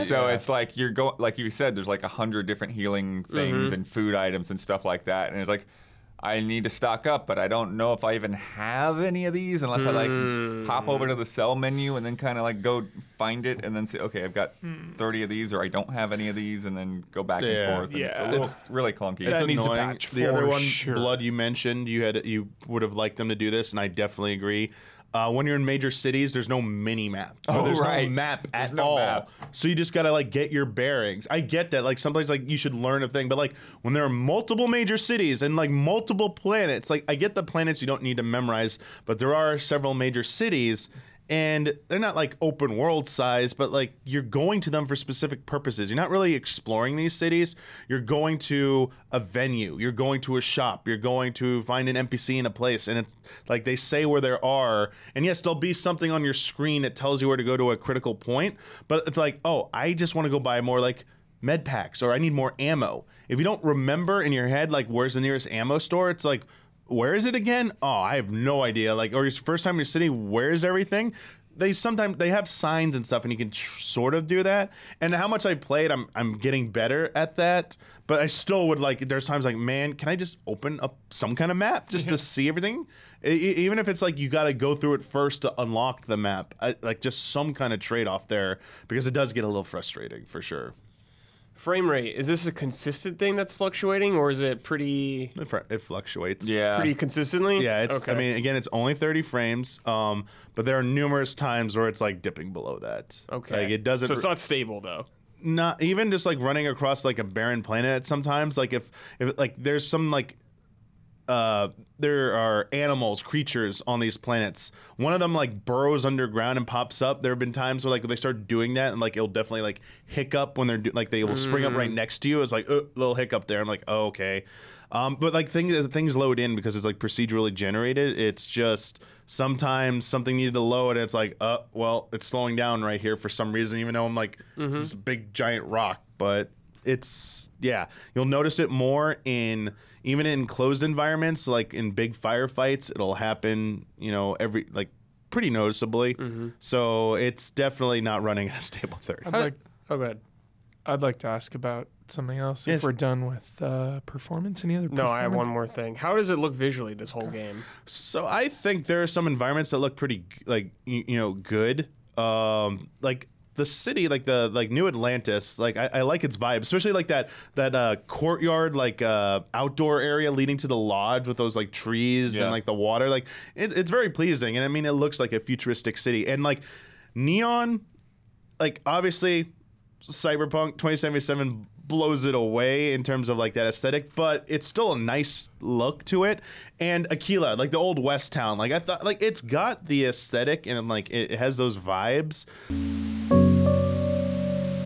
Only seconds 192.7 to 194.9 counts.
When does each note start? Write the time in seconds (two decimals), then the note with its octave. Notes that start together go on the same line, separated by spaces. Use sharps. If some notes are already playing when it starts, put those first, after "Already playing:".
Already playing: E2 A3 C#4
193.31 F#2 C#3 F#3 B3 C#5
193.66 D5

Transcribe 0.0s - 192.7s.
so it's like you're going, like you said, there's like a hundred different healing things Mm-hmm. and food items and stuff like that. And it's like, I need to stock up, but I don't know if I even have any of these unless I like hop over to the sell menu and then kind of like go find it and then say, okay, I've got 30 of these or I don't have any of these and then go back Yeah. and forth. And Yeah. it's little, It's- really clunky. That it's needs a annoying. patch the other one, sure. blood you mentioned, you had you would have liked them to do this, and I definitely agree. Uh, when you're in major cities, there's no mini map. Oh, there's right. no map at no all. map. So you just gotta like get your bearings. I get that. Like sometimes like you should learn a thing, but like when there are multiple major cities and like multiple planets, like I get the planets you don't need to memorize, but there are several major cities. And they're not like open world size, but like you're going to them for specific purposes. You're not really exploring these cities. You're going to a venue. You're going to a shop. You're going to find an NPC in a place. And it's like they say where there are. And yes, there'll be something on your screen that tells you where to go to a critical point. But it's like, oh, I just want to go buy more like med packs or I need more ammo. If you don't remember in your head, like, where's the nearest ammo store, it's like, where is it again? Oh, I have no idea. Like, or it's first time in your city, where's everything? They sometimes they have signs and stuff, and you can tr- sort of do that. And how much I played, I'm I'm getting better at that. But I still would like. There's times like, man, can I just open up some kind of map just to see everything? E- even if it's like you got to go through it first to unlock the map, I, like just some kind of trade off there because it does get a little frustrating for sure. Frame rate is this a consistent thing that's fluctuating, or is it pretty It, fr- it fluctuates. yeah. pretty consistently? Yeah, it's. Okay. I mean, again, it's only thirty frames. Um, but there are numerous times where it's like dipping below that. okay. like it doesn't. So it's not stable though. not even just like running across like a barren planet. Sometimes, like if if like there's some like uh, there are animals, creatures on these planets. One of them like burrows underground and pops up. There have been times where like they start doing that, and like it'll definitely like hiccup when they're do- like they will spring up right next to you. It's like uh, little hiccup there. I'm like, oh, okay. Um, but like things things load in because it's like procedurally generated. It's just sometimes something needed to load, and it's like, uh, well, it's slowing down right here for some reason. Even though I'm like, this big giant rock, but it's yeah you'll notice it more in even in closed environments like in big firefights it'll happen you know every like pretty noticeably so it's definitely not running at a stable third I'd like Oh, good. I'd like to ask about something else Yes. if we're done with uh, performance. Any other? No, I have one more thing. How does it look visually? This whole game. so i think there are some environments that look pretty like you, you know good um like the city like the like new atlantis like I, I like its vibe especially like that that uh courtyard like uh outdoor area leading to the lodge with those like trees Yeah. and like the water. Like it, it's very pleasing and i mean it looks like a futuristic city. And like neon like obviously cyberpunk 2077 blows it away in terms of like that aesthetic but it's still a nice look to it. And Akila like the old west town like i thought like it's got the aesthetic and like it has those vibes